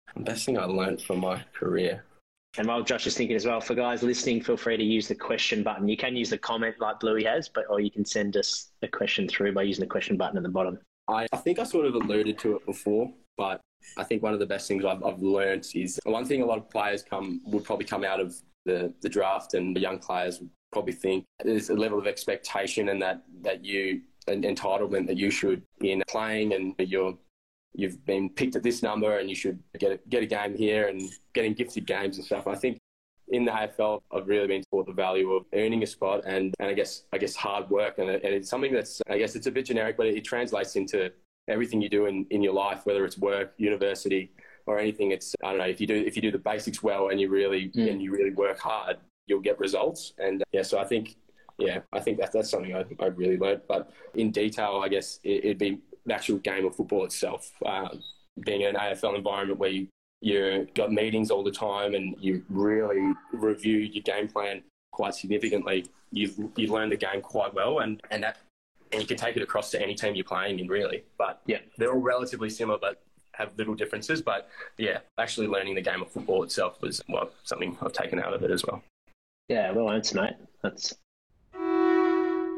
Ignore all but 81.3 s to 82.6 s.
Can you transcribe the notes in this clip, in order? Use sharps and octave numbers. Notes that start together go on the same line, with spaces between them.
E4 F#4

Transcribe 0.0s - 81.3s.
The best thing I learnt from my career. And while Josh is thinking as well, for guys listening, feel free to use the question button. You can use the comment like Bluey has, but or you can send us a question through by using the question button at the bottom. I, I think I sort of alluded to it before, but I think one of the best things I've, I've learned is one thing a lot of players come would probably come out of the, the draft and the young players probably think there's a level of expectation and that, that you an entitlement that you should be in playing and you're you've been picked at this number and you should get a, get a game here and getting gifted games and stuff. I think in the AFL, I've really been taught the value of earning a spot and, and I guess I guess hard work and, it, and it's something that's I guess it's a bit generic, but it, it translates into everything you do in, in your life, whether it's work, university, or anything. It's I don't know if you do if you do the basics well and you really mm. and you really work hard, you'll get results. And yeah, so I think yeah, I think that, that's something I, I really learned. But in detail, I guess it, would be the actual game of football itself. Um, being in an AFL environment where you you got meetings all the time and you really review your game plan quite significantly. You've you've learned the game quite well, and and that and you can take it across to any team you're playing in, really. But yeah, they're all relatively similar, but have little differences. But yeah, actually learning the game of football itself was well something I've taken out of it as well. Yeah, well answered, mate. That's